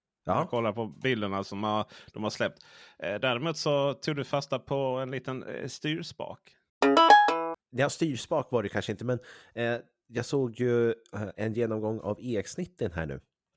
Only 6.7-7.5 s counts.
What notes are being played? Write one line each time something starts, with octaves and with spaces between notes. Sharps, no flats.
C#3
E4
G#5
E3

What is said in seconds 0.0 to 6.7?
Ja. Jag kollar på bilderna som har, de har släppt. Eh, däremot så tog du fasta på en liten eh, styrspak.